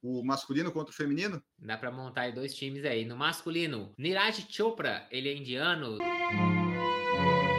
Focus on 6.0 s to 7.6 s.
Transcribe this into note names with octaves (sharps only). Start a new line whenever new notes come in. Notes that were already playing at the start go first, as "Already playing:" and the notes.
Already playing: F4
G#2 F3 G#3
B4
F#2 C#3 F3 G#3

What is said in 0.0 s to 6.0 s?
O masculino contra o feminino. Dá para montar aí dois times aí. No masculino, Niraj Chopra, ele é indiano